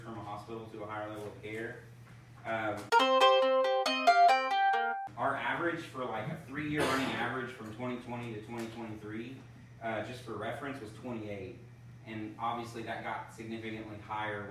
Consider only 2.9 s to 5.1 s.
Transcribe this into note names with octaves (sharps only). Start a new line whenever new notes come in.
A#4
C4 C5
G4 C5
C4
G4
C4 D#5
G4 F5
C4 G5
G4
A#3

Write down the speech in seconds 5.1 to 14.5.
our average for like a three-year running average from 2020 to 2023, uh, just for reference, was 28. And obviously that got significantly higher